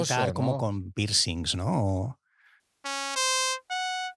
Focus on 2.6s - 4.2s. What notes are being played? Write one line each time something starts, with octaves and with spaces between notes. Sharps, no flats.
C#4
C5
F#5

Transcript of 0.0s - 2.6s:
presentar como con piercings, ¿no? O-.